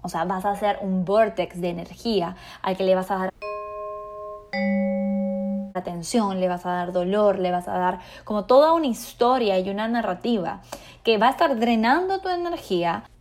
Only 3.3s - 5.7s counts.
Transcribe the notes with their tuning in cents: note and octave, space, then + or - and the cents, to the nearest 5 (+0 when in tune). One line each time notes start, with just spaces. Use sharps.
G#4 +0 D#5 +0 C6 +25
G3 +25 C#5 +0